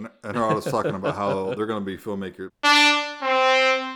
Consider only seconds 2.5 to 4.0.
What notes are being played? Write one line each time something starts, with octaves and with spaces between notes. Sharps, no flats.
D4
C4